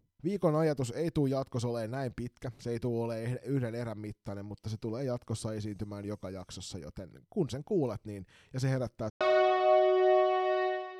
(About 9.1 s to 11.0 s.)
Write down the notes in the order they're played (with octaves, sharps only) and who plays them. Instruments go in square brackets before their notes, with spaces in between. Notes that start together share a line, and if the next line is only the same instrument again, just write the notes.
[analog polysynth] F#4 [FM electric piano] D#5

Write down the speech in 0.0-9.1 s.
Viikon ajatus ei tule jatkossa olemaan näin pitkä, se ei tule olemaan yhden erän mittainen, mutta se tulee jatkossa esiintymään joka jaksossa, joten kun sen kuulet niin, ja se herättää